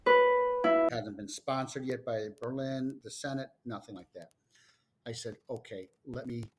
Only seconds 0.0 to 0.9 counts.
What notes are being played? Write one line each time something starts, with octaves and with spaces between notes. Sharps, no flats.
B4
E4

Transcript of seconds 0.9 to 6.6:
hasn't been sponsored yet by Berlin, the Senate, nothing like that. I said, Okay, let me